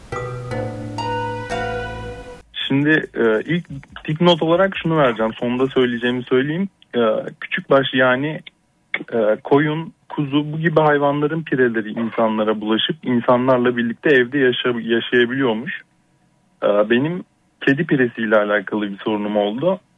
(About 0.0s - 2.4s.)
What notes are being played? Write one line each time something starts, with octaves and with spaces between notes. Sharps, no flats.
B2 G4 B4 D#6
A2 B3 D4 C5
B4 A#5
A1 C4 F#4 F5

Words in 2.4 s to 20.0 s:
Şimdi e, ilk dipnot olarak şunu vereceğim. Sonunda söyleyeceğimi söyleyeyim. E, küçükbaş yani e, koyun, kuzu bu gibi hayvanların pireleri insanlara bulaşıp insanlarla birlikte evde yaşa, yaşayabiliyormuş. E, benim kedi piresiyle alakalı bir sorunum oldu.